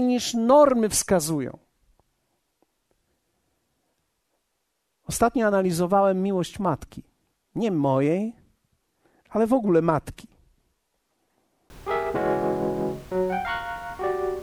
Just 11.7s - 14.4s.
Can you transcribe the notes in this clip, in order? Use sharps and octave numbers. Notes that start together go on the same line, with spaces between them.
G4 G#4 A#4 E5
C#3 E3 G#3 C#4 F#4
F#3
F#5 G5
F5 A#5 C#6 F#6
F#4 G4 D5